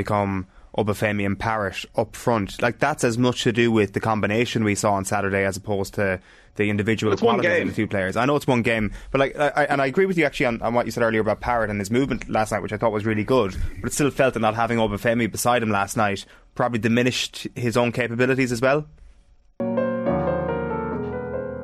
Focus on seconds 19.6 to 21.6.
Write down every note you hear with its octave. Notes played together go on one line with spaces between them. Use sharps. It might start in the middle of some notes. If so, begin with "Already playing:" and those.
Already playing: A#2 F#3 A#3 C#5
C5
D#2 D3 F3 A#3 C#5
C5
A#4
A4
E2 B2 G#3 A#4
B4
C5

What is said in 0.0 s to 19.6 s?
become Obafemi and Parrott up front. Like that's as much to do with the combination we saw on Saturday as opposed to the individual qualities of the two players. I know it's one game, but like, I, and I agree with you actually on, on what you said earlier about Parrott and his movement last night, which I thought was really good. But it still felt that not having Obafemi beside him last night probably diminished his own capabilities as well.